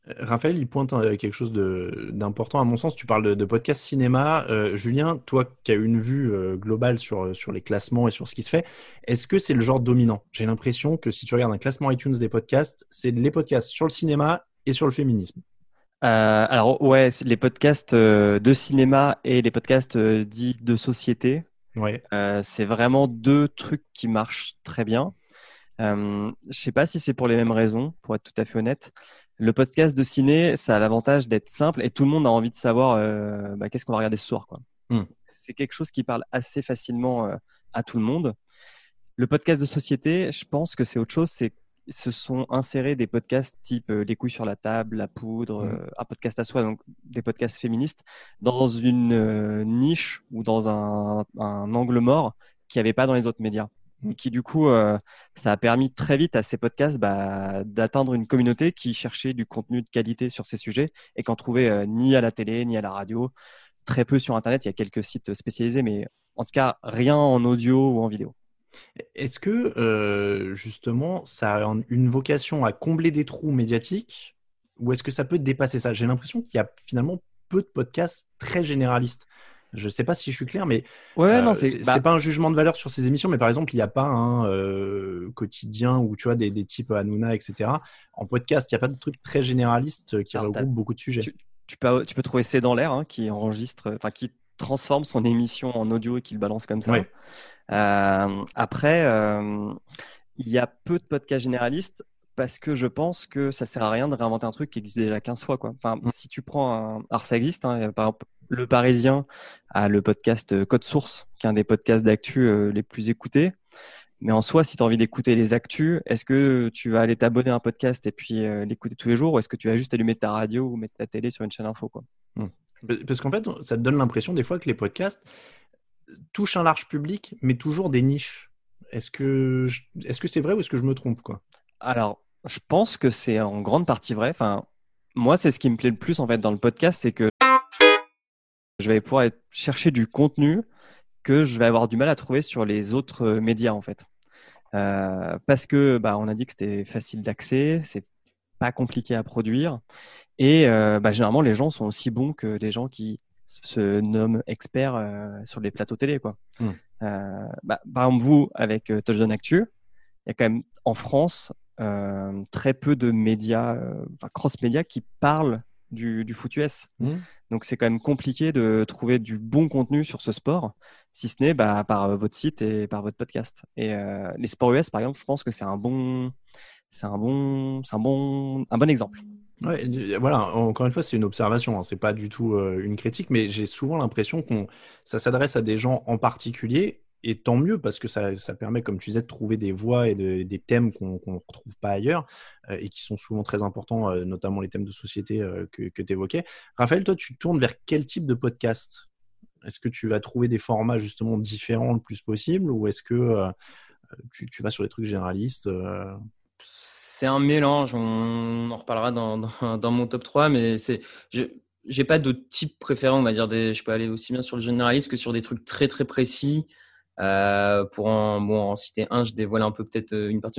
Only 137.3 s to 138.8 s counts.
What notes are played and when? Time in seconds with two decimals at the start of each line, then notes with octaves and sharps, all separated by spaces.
137.41 C4
137.81 D#4 G#4 B4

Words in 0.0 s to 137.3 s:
Raphaël, il pointe euh, quelque chose d'important à mon sens. Tu parles de, podcast cinéma. Euh, Julien, toi qui as une vue euh, globale sur, sur les classements et sur ce qui se fait, est-ce que c'est le genre dominant? J'ai l'impression que si tu regardes un classement iTunes des podcasts, c'est les podcasts sur le cinéma et sur le féminisme. alors ouais, les podcasts de cinéma et les podcasts dits de société, ouais. c'est vraiment deux trucs qui marchent très bien. je sais pas si c'est pour les mêmes raisons, pour être tout à fait honnête. Le podcast de ciné, ça a l'avantage d'être simple et tout le monde a envie de savoir euh, bah, qu'est-ce qu'on va regarder ce soir. Quoi. Hmm. C'est quelque chose qui parle assez facilement euh, à tout le monde. Le podcast de société, je pense que c'est autre chose. C'est se sont insérés des podcasts type euh, Les couilles sur la table, La poudre, hmm. un podcast à soi, donc des podcasts féministes, dans une niche ou dans un, un angle mort qu'il n'y avait pas dans les autres médias qui du coup, euh, ça a permis très vite à ces podcasts bah, d'atteindre une communauté qui cherchait du contenu de qualité sur ces sujets et qu'en trouvait euh, ni à la télé ni à la radio, très peu sur Internet. Il y a quelques sites spécialisés, mais en tout cas rien en audio ou en vidéo. Est-ce que euh, justement ça a une vocation à combler des trous médiatiques ou est-ce que ça peut dépasser ça? J'ai l'impression qu'il y a finalement peu de podcasts très généralistes. Je sais pas si je suis clair, mais ouais, non, c'est bah pas un jugement de valeur sur ces émissions, mais par exemple, il n'y a pas un euh, quotidien où tu vois des, des types Hanouna, etc. En podcast, il n'y a pas de truc très généraliste qui regroupe beaucoup de sujets. Tu, peux, tu peux trouver C'est dans l'air, hein, qui enregistre, enfin qui transforme son émission en audio et qui le balance comme ça. Euh, après, euh, il y a peu de podcasts généralistes parce que je pense que ça sert à rien de réinventer un truc qui existe déjà 15 fois. Quoi. Enfin, mm. si tu prends un... Alors, ça existe, hein, par exemple, le Parisien a le podcast euh, Code Source, qui est un des podcasts d'actu euh, les plus écoutés. Mais en soi, si tu as envie d'écouter les actus, est-ce que tu vas aller t'abonner à un podcast et puis euh, l'écouter tous les jours ou est-ce que tu vas juste allumer ta radio ou mettre ta télé sur une chaîne info quoi? Mmh. Parce qu'en fait, ça te donne l'impression des fois que les podcasts touchent un large public, mais toujours des niches. Est-ce que est-ce que c'est vrai ou est-ce que je me trompe quoi? Alors, je pense que c'est en grande partie vrai. Enfin, moi, c'est ce qui me plaît le plus en fait dans le podcast, c'est que